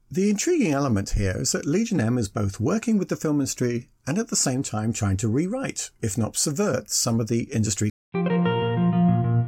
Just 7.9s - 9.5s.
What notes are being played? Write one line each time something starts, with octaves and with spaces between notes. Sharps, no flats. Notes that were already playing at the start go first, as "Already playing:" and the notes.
F3 G4
C5
F3 A#4
A#2 A#4
A#2
F3
F3
A#2
A#2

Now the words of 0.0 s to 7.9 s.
The intriguing element here is that Legion M is both working with the film industry and at the same time trying to rewrite, if not subvert, some of the industry